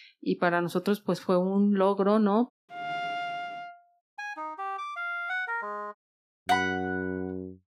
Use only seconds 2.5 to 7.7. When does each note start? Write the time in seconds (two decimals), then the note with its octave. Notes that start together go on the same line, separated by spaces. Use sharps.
2.74 F5
4.18 G#5
4.37 D#4
4.58 G4
4.78 D6
4.96 F5
5.29 F#5
5.47 A#4
5.62 G#3
6.49 F#2 F#5 B5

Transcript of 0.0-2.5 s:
y para nosotros pues fue un logro, ¿no?